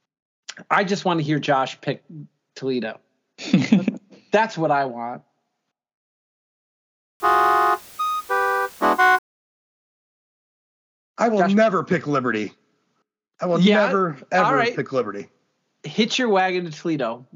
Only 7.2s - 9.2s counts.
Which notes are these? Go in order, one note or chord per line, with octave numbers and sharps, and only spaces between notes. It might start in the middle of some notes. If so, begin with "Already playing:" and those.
F4 F#4 G#4
D#6
G4 B4
G#3 B3 D4 E4 F#4
F#4 F#5 C6